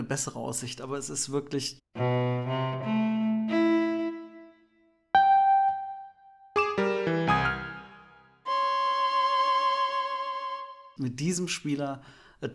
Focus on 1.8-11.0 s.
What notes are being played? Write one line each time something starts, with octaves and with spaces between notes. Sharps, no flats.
B2
C3
A3
E4
G5
G#4 D6 E7
G3 A#4
E3
C2 G#5 D#6 G#6
F6
C#5 C6